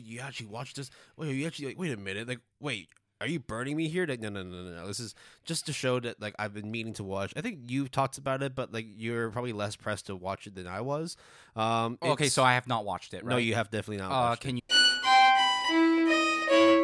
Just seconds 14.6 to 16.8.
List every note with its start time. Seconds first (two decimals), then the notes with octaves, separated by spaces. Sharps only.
14.71 F#6
15.03 G5 C6
15.36 B5
15.69 E4
16.07 D#5
16.49 E4 C#5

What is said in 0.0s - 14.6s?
you actually watched this. Wait, you actually like, wait a minute, like, wait, are you burning me here? Like, no, no, no, no, no. This is just to show that like I've been meaning to watch. I think you've talked about it, but like you're probably less pressed to watch it than I was. Um, Okay, so I have not watched it, right? no, you have definitely not. Uh, can it.